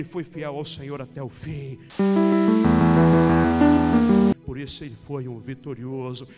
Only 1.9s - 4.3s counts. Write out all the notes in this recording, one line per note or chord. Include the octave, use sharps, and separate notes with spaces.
G3
E4
E4
A3
E2
E2
E3
E3
E2
E2
D4
D4
A#3
G3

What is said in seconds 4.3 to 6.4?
Por isso ele foi um vitorioso.